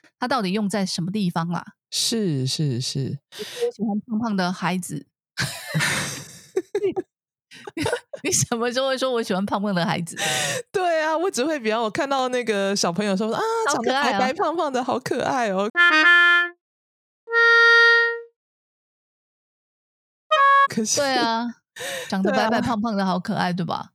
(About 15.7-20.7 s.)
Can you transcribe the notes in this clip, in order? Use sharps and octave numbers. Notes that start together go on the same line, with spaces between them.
F4
D#4
F4
A#4
D#5
C#5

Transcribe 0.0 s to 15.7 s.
它到底用在什么地方啦？是是是，我喜欢胖胖的孩子。你什么时候会说我喜欢胖胖的孩子？对啊，我只会比较我看到那个小朋友说啊，长得白白胖胖的好可爱哦。